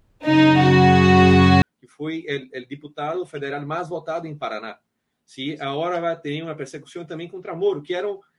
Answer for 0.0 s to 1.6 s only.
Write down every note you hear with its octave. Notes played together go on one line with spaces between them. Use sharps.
F#2 C#3 F#3 D#4
F#4